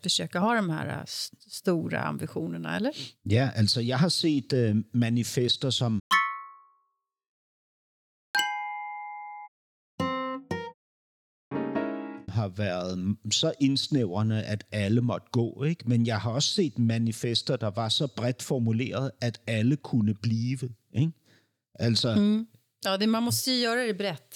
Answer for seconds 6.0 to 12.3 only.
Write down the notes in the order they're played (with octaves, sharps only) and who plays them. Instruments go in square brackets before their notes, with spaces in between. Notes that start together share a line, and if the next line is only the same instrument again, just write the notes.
[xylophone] C6 C#6 E6 A6 B6 C#7
[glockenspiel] G#5 B5 C7 [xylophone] G6 F#7
[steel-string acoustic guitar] C4
A#4
[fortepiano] C#3 G3 A3 A#3 C#4 D#4
G#3 C#4 D#4 E4 A#4 E5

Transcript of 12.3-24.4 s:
har varit så insnävrande att alla måtte gå, ikke? men jag har också sett manifester der var så brett formulerede, at alle kunne blive. Ikke? Altså, mm. Ja, det, man måste ju göra det brett,